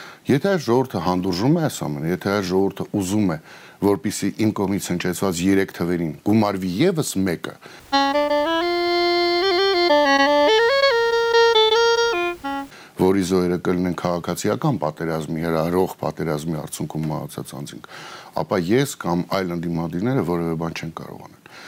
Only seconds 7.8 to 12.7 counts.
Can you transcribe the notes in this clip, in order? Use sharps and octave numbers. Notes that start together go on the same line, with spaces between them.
C#4
D4
D4
E4
F4
G4
F4
G4
F4
D4
C#4
C#4
D4
A4
A#4
C#5
C#5
A#4
A#4
A#4
A4
A4
A#4
A#4
F4
C#4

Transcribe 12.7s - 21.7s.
որի զոհերը կլինեն քաղաքացիական պատերազմի, հրահրող պատերազմի արդյունքում մահացած անձինք, ապա ես կամ այլ ընդդիմադիրները որևէ բան չեն կարող անել։